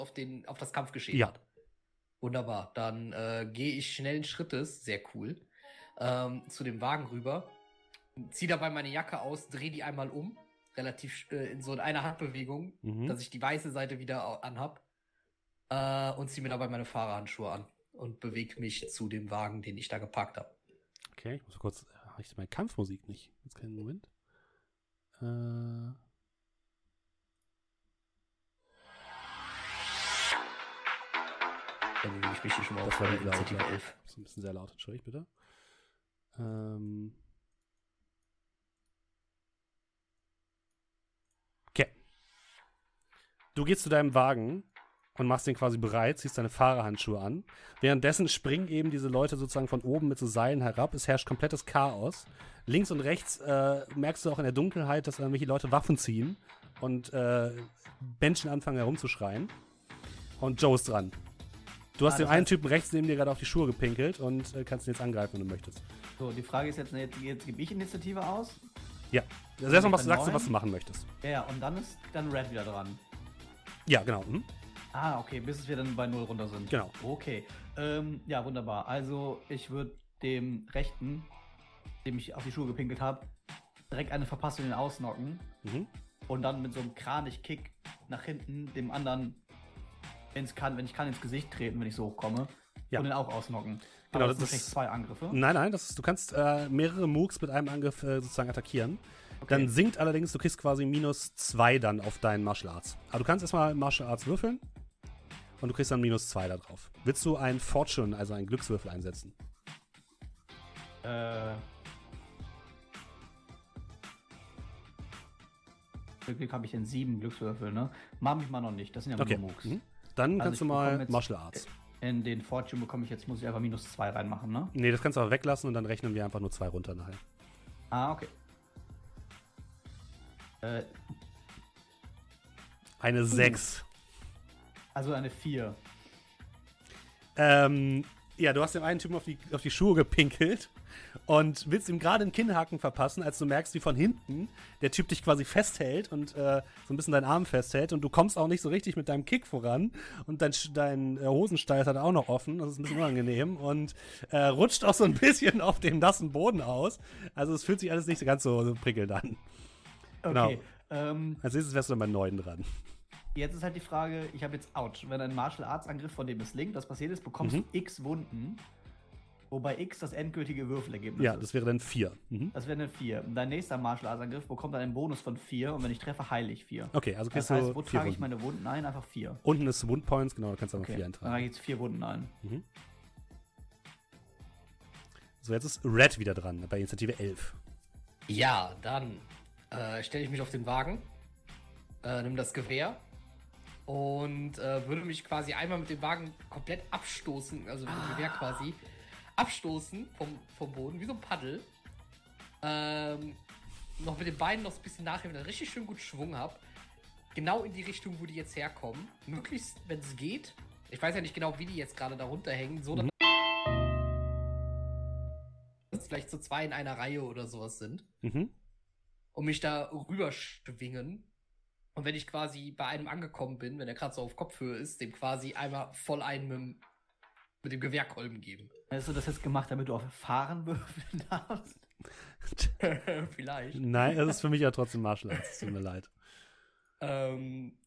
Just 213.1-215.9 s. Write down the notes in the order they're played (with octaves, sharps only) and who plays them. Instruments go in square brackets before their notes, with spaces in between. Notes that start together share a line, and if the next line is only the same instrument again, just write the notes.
[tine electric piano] E4 [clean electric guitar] E5 A5 C6
[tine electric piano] D2 B2 D#5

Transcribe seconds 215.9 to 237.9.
es vielleicht so zwei in einer Reihe oder sowas sind Mhm. und mich da rüber schwingen. Und wenn ich quasi bei einem angekommen bin, wenn er gerade so auf Kopfhöhe ist, dem quasi einmal voll einen mit, dem- mit dem Gewehrkolben geben. Hast du das jetzt gemacht, damit du auf Fahren würfeln darfst? Vielleicht. Nein, das ist für mich ja trotzdem Martial Arts, es tut mir leid. Ähm,